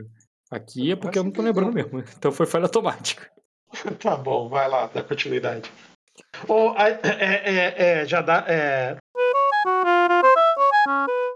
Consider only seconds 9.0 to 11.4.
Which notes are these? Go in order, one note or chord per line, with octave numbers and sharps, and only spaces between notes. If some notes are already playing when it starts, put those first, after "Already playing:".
B4
C#5
G#5
F#4
F4
F4
C5
E5
C#5
G#5
C#4
B4